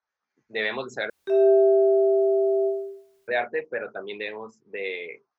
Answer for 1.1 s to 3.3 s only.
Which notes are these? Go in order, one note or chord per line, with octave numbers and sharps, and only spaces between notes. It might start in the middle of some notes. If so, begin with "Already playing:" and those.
G4 E5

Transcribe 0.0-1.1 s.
debemos de saber